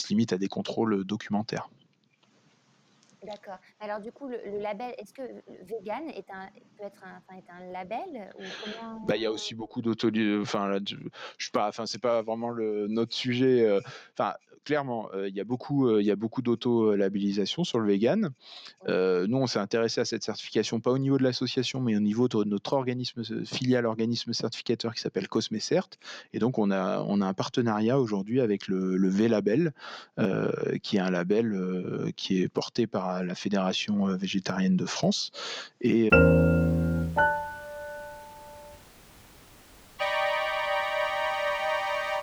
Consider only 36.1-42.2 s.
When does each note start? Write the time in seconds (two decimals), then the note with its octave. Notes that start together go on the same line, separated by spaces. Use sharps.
36.12 E2 C#4 A#4 C5 F6 E7
37.16 D5 A5 F#6
39.99 D5 D#5 G5 A#5 B5 C#6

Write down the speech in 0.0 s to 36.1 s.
se limitent à des contrôles documentaires. D'accord. Alors du coup, le, label, est-ce que vegan est un, peut être un, enfin, est un label ou comment... Bah, il y a aussi beaucoup d'auto, enfin, là, je, je suis pas, enfin, c'est pas vraiment le notre sujet. Euh, enfin, clairement, euh, il y a beaucoup, euh, il y a beaucoup d'auto-labellisation sur le vegan. nous, on s'est intéressé à cette certification pas au niveau de l'association, mais au niveau de notre organisme filial, organisme certificateur qui s'appelle CosmeCert. Et donc, on a, on a un partenariat aujourd'hui avec le, le V-Label, qui est un label qui est porté par la Fédération euh, végétarienne de France et